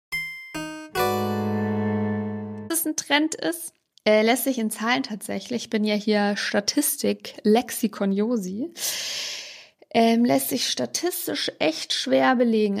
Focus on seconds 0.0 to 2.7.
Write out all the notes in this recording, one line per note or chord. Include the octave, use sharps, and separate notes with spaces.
C6
D#4
G#2 A3 F#4 B4 D5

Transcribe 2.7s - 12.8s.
es ein Trend ist, äh, lässt sich in Zahlen tatsächlich, ich bin ja hier Statistik, Lexikon Josi, ähm, lässt sich statistisch echt schwer belegen.